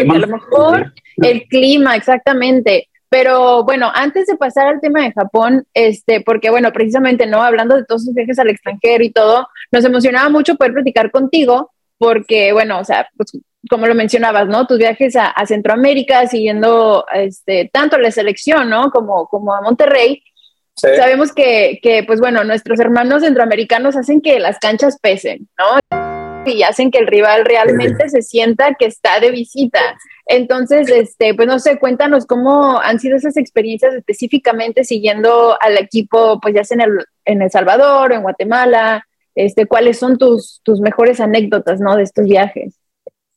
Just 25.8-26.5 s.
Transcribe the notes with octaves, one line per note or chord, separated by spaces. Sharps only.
D#2 F5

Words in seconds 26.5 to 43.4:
Y hacen que el rival realmente se sienta que está de visita. Entonces, este, pues no sé, cuéntanos cómo han sido esas experiencias específicamente siguiendo al equipo, pues ya sea en El, en el Salvador, en Guatemala, este, cuáles son tus, tus mejores anécdotas, ¿no? De estos viajes.